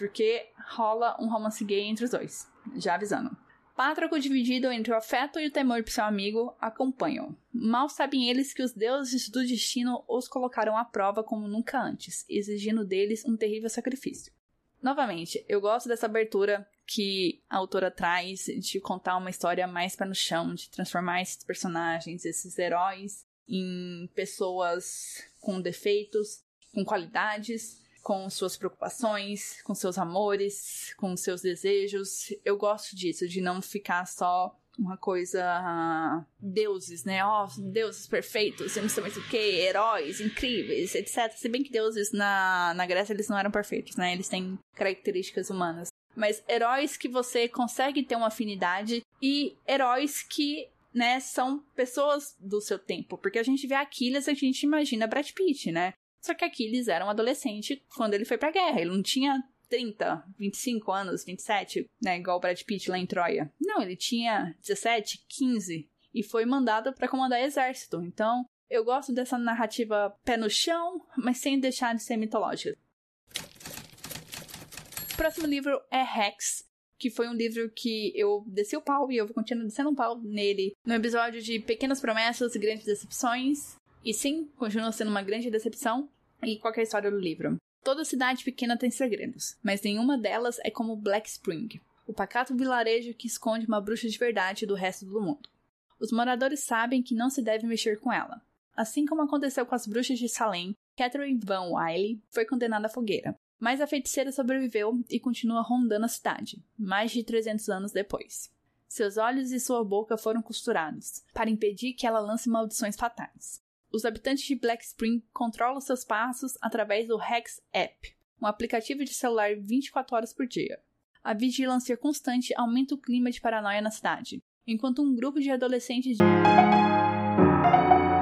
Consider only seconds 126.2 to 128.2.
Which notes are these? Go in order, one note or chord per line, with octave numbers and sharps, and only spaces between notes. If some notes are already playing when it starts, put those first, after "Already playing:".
Already playing: G#2 F3 G#3
G#5
F#5
G#5
F2 D3 F#3
F5
F#5
F#5